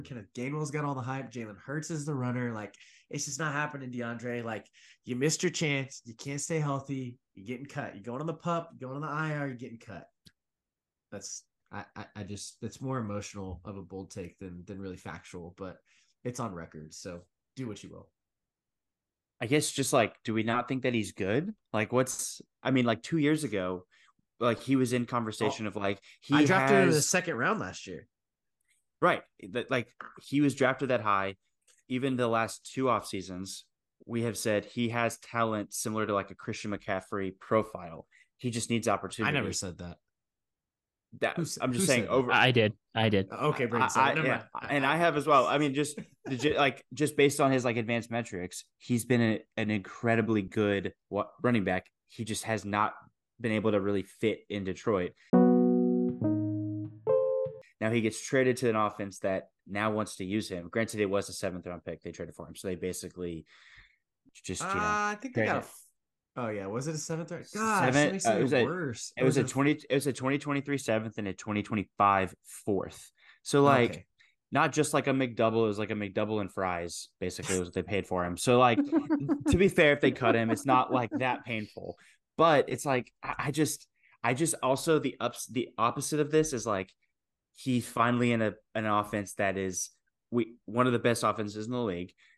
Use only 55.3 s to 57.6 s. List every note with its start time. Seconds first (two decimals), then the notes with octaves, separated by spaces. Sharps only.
55.33 F#3 B3 F#4
56.21 A2 D#4
57.07 A4 C5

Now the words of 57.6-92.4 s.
Now he gets traded to an offense that now wants to use him. Granted, it was a seventh round pick they traded for him, so they basically just you know Uh, I think they got a. Oh yeah, was it a seventh round? Gosh, Seven- uh, it, it was a- worse. it was a f- twenty it was a twenty twenty three seventh and a twenty twenty five fourth. So like. Okay. not just like a McDouble, it was like a McDouble and fries, basically, was what they paid for him. So, like, to be fair, if they cut him, it's not like that painful. But it's like I, I just, I just also the ups, the opposite of this is like he finally in a an offense that is we one of the best offenses in the league.